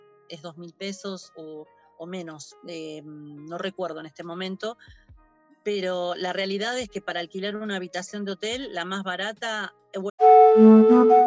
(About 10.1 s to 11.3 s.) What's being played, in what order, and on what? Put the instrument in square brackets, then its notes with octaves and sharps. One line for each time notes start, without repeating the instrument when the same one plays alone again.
[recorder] A4 [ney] F#5
[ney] A3
B3
F#5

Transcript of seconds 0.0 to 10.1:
es 2 mil pesos o, menos, eh, no recuerdo en este momento, pero la realidad es que para alquilar una habitación de hotel, la más barata o